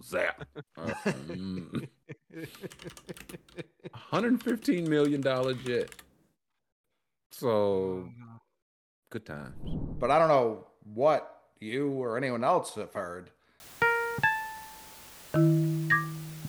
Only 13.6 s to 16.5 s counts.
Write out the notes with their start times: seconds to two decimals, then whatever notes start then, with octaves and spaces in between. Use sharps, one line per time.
13.82 A#4
14.23 A5 G#6
15.34 D#3 E4
15.90 D6 G#6 A#6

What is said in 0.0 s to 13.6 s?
Zap. Uh, mm. 115 million dollar jet. So good times. But I don't know what you or anyone else have heard.